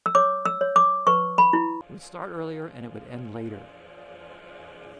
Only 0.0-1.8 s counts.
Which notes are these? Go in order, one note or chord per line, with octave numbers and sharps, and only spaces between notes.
E6
C#5 D6
E6
C#5
D6
B4 C#6
B5
E4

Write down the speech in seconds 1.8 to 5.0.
It would start earlier and it would end later.